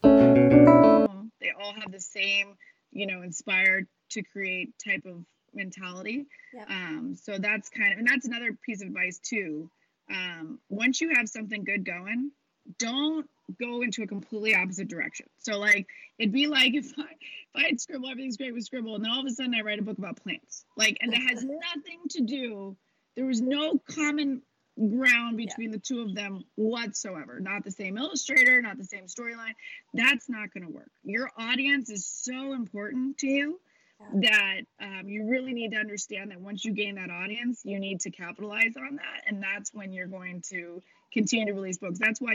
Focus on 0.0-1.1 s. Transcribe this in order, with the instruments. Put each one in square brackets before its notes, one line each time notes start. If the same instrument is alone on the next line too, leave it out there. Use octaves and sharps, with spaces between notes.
[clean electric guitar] A3 [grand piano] C#4
[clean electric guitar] B2
B2
[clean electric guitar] B2 [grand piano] D4
[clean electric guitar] E4
A3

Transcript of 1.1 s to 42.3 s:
all. They all have the same, you know, inspired to create type of mentality. Yep. Um, so that's kind of, and that's another piece of advice too. Um, once you have something good going, don't go into a completely opposite direction. So like it'd be like if I if I had scribble, everything's great with scribble, and then all of a sudden I write a book about plants. Like and it has nothing to do. There was no common ground between the two of them whatsoever. Not the same illustrator, not the same storyline. That's not going to work. Your audience is so important to you that um, you really need to understand that once you gain that audience, you need to capitalize on that. And that's when you're going to continue to release books. That's why